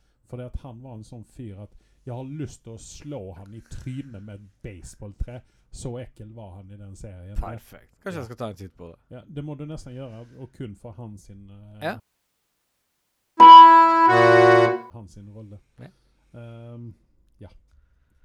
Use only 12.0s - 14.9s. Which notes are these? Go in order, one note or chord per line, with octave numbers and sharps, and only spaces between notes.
E4 B5
A#2 F#4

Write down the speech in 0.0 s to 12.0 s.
Fordi at han var en sånn fyr at jeg har lyst til å slå han i trynet med et baseballtre. Så ekkel var han i den serien. Perfekt. Kanskje jeg skal ta en titt på det. Ja, det må du nesten gjøre, og kun for hans, sin, eh, Ja.